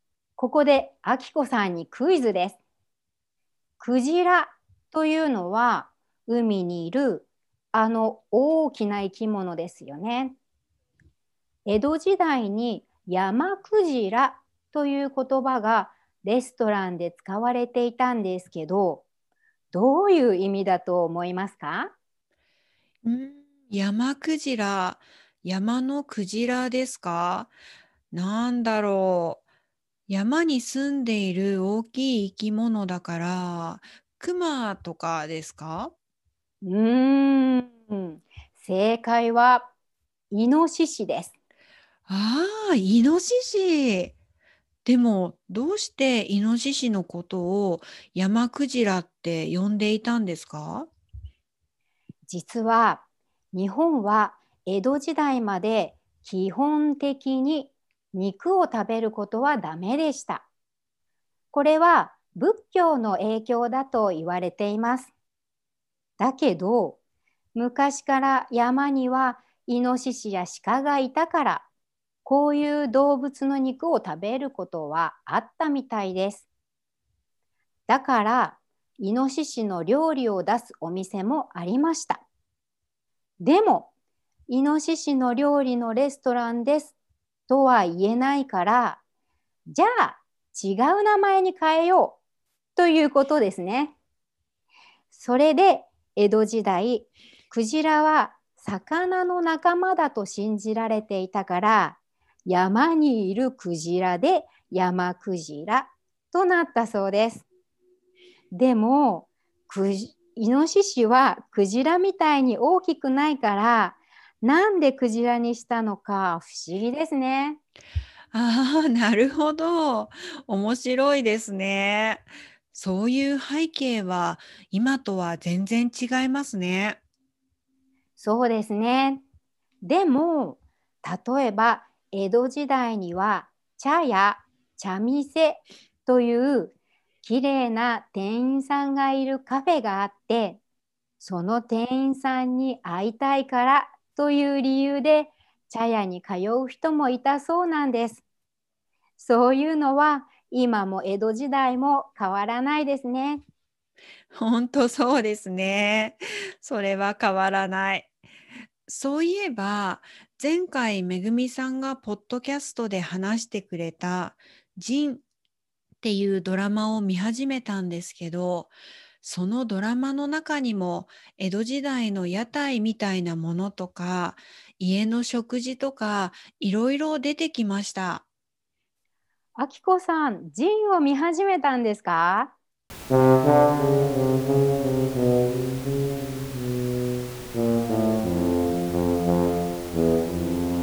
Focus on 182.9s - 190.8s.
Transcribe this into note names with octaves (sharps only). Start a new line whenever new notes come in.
C3
D3
C#3
C3
C#3
C3
B2
C3
C#3
C3
B2
A#2
A2
F2
F2
F2
E2
F2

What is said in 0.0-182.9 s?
ここであきこさんにクイズです。クジラというのは海にいるあの大きな生き物ですよね。江戸時代に山クジラという言葉がレストランで使われていたんですけど、どういう意味だと思いますか？ん山クジラ、山のクジラですか？なんだろう。山に住んでいる大きい生き物だから、クマとかですか？うーん、正解はイノシシです。ああ、イノシシ。でも、どうしてイノシシのことを山クジラって呼んでいたんですか？実は日本は江戸時代まで基本的に肉を食べることはダメでした。これは仏教の影響だと言われています。だけど、昔から山にはイノシシや鹿がいたから、こういう動物の肉を食べることはあったみたいです。だから、イノシシの料理を出すお店もありました。でも、イノシシの料理のレストランですとは言えないから、じゃあ違う名前に変えようということですね。それで江戸時代、クジラは魚の仲間だと信じられていたから、山にいるクジラで山クジラとなったそうです。でも、イノシシはクジラみたいに大きくないから、なんでクジラにしたのか不思議ですね。ああ、なるほど。面白いですね。そういう背景は今とは全然違いますね。そうですね。でも、例えば江戸時代には茶や茶店という綺麗な店員さんがいるカフェがあって、その店員さんに会いたいからという理由で茶屋に通う人もいたそうなんです。そういうのは今も江戸時代も変わらないですね。本当そうですね。それは変わらない。そういえば、前回めぐみさんがポッドキャストで話してくれたジンっていうドラマを見始めたんですけど、そのドラマの中にも江戸時代の屋台みたいなものとか、家の食事とか、いろいろ出てきました。あきこさん、ジンを見始めたんですか？